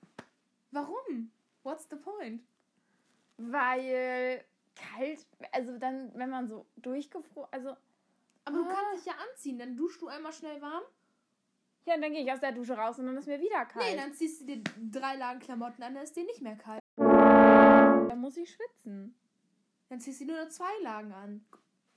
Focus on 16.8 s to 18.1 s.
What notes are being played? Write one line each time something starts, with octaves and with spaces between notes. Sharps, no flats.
A#2 A3 C#4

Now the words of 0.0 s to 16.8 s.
Warum? What's the point? Weil kalt, also dann, wenn man so durchgefroren, also Aber du Ah. kannst dich ja anziehen, dann duschst du einmal schnell warm. Ja, und dann gehe ich aus der Dusche raus und dann ist mir wieder kalt. Nee, dann ziehst du dir drei Lagen Klamotten an, dann ist dir nicht mehr kalt.